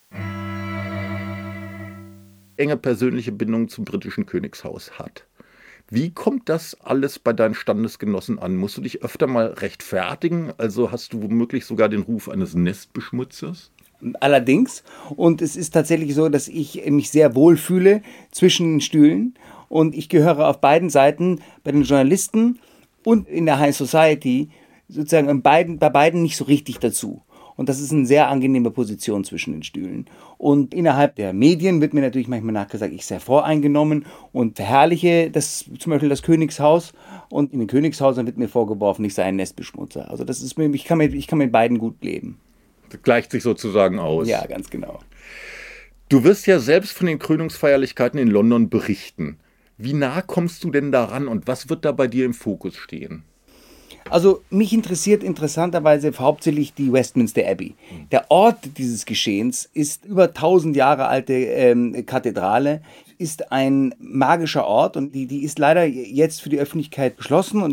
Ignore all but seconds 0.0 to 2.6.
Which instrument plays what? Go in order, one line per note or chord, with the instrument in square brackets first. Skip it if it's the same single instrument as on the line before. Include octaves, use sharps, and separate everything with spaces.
[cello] G2 E4